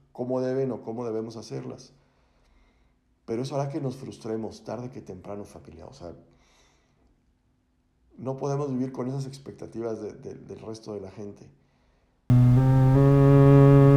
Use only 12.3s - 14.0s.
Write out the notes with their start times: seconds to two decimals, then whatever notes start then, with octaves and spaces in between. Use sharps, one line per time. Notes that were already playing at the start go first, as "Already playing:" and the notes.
Already playing: B2
12.57 C3
12.95 C#3